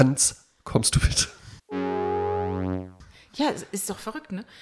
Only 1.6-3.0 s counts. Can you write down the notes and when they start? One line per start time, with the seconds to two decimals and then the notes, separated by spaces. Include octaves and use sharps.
1.71 F#2 G#4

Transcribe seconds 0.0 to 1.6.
Hans, kommst du bitte?